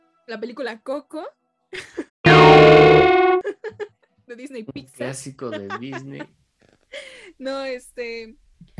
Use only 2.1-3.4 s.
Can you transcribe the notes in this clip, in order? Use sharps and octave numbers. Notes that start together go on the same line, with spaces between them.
D2 D#3 F4 F#4 A4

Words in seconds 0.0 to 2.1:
La película Coco